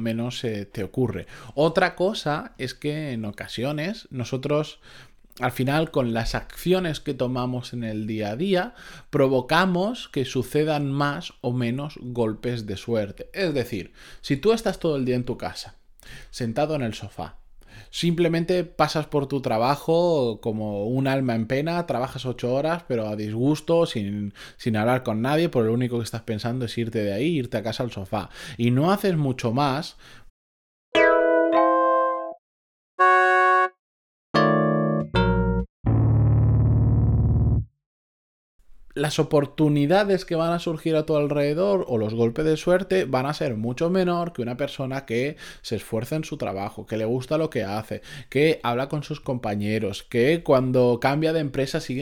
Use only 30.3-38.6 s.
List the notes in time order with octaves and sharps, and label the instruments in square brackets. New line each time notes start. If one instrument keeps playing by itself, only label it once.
[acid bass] E4 [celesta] G#4 A4 D#5 [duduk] B4
[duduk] C5 [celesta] E5 F5 G#5
[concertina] F#4 C#5
[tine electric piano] D#3 A3 F4 C#5 D5
A#1 F#3 A#4
[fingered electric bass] A1 D2 A2 C#4